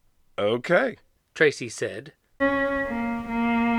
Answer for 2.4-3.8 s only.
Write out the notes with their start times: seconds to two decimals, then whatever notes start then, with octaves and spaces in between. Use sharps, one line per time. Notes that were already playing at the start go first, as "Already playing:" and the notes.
Already playing: C#4
2.87 A#3
3.28 A#3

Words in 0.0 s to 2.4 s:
Okay, Tracy said.